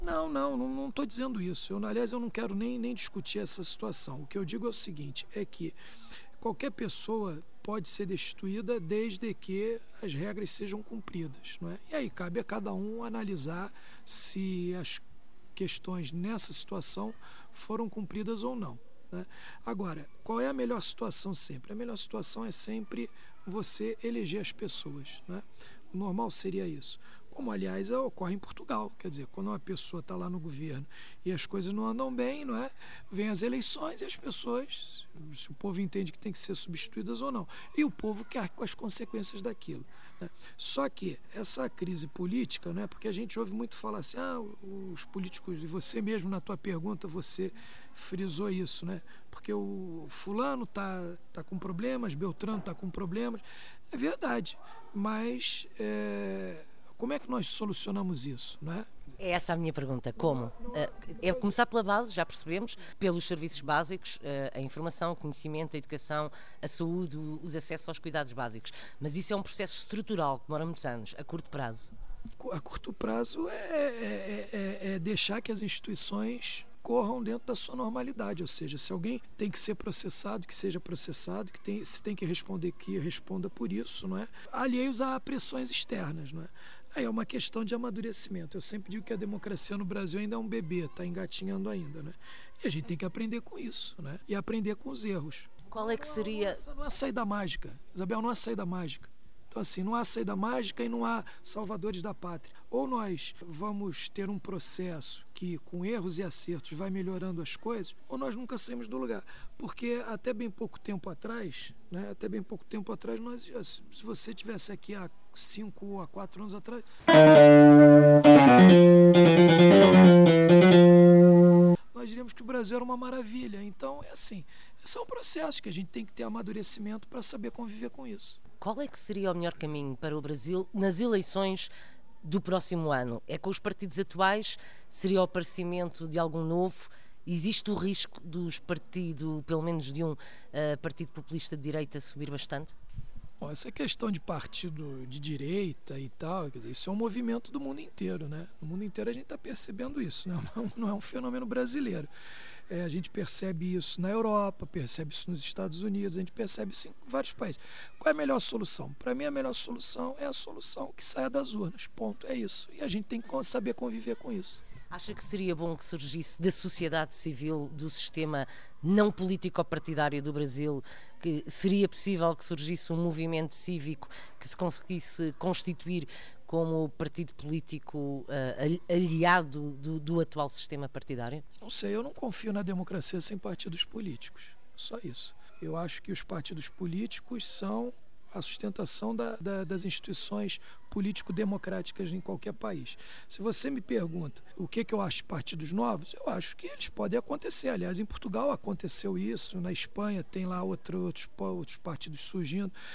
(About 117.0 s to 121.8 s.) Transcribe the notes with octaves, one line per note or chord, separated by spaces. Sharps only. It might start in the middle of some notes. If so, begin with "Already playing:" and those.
E4
D#3 D#4
D#4
D3 D4
D3 D4
C#3 C#4
B2 B3
F#2 F#3
F3
F3
E3
F3
E3
F3
G2 G3
F#2 F#3
F#2 F#3
F3
E3
F3
F#3
F3